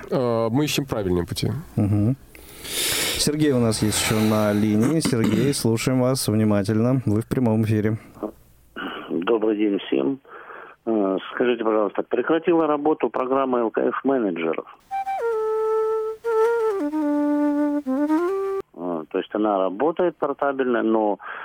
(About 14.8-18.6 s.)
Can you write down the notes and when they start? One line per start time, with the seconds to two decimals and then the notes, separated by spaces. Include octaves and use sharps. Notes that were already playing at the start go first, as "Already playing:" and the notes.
14.91 G5
15.06 G5
15.20 A#4
15.33 A4
16.24 A#4
16.32 A4
16.45 A#4
16.60 A4
16.71 G4
16.80 D4
16.91 D#4
17.02 D4
17.86 C4
17.97 D4
18.08 D#4
18.18 F4
18.28 G4